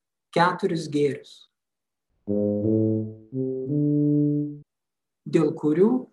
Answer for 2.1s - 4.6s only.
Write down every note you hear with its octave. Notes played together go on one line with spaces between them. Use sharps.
G#2
A2
C3
D3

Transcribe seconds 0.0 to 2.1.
keturis gėrius,